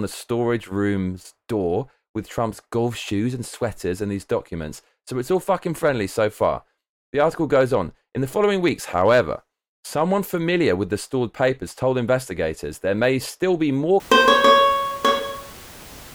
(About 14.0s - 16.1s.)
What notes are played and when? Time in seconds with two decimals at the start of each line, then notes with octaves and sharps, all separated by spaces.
14.11 C5
14.28 C#5
14.44 C#5
15.04 C#5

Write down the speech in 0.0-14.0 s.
the storage room's door with Trump's golf shoes and sweaters and these documents. So it's all fucking friendly so far. The article goes on. In the following weeks, however, someone familiar with the stored papers told investigators there may still be more